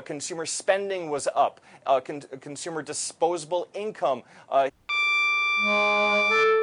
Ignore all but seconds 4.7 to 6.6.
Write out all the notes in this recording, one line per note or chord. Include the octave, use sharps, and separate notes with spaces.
D6
G#3
A4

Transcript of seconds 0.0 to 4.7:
consumer spending was up. Uh, con- consumer disposable income uh,